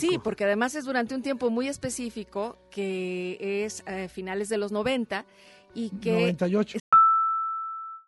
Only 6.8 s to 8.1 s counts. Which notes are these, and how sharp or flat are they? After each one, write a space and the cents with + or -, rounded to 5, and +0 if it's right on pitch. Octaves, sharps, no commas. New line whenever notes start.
E6 +5